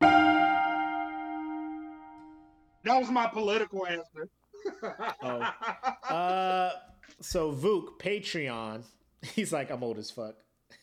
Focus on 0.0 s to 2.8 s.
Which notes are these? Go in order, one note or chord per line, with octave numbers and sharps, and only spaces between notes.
D#4 F5 G5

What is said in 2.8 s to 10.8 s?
That was my political answer. Oh. Uh, so Vuk Patreon, he's like, I'm old as fuck.